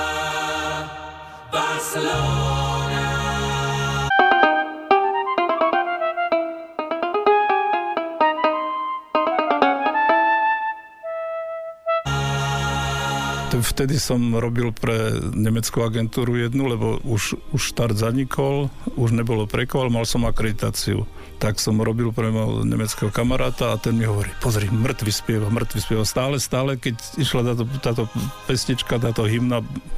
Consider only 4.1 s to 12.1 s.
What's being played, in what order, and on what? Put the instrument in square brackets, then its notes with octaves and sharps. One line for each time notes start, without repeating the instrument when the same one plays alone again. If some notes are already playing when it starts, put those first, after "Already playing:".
Already playing: [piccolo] G5
[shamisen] F#4
F4
D#4
[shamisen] G4 [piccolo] G#5
[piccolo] A5
A#5
C6
[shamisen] F4 [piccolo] C6
[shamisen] E4 [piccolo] C6
[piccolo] D6
[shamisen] E4 [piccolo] C#6
[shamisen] F4 [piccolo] G5
[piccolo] F5
E5
F5
[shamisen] E4
D#4
E4
F4
G#4
[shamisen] G#4 [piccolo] G#5
[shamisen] G4
F4
E4
[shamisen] D#4 [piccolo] A#5
[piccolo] B5
[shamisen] D#4
[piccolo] C6
[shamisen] D#4 [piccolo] C6
[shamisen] E4 [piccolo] F#5
[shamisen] D#4 [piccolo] E5
[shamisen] D4 [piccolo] F5
[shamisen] C#4 [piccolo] F#5
[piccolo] G#5
[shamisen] D#4
[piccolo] A5
[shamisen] E4
[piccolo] E5
E5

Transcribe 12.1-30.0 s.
Vtedy som robil pre nemeckú agentúru jednu, lebo už, už štart zanikol, už nebolo prekoval, mal som akreditáciu. Tak som robil pre môjho nemeckého kamaráta a ten mi hovorí, pozri, mŕtvy spieva, mŕtvy spieva. Stále, stále, keď išla táto, táto pesnička, táto hymna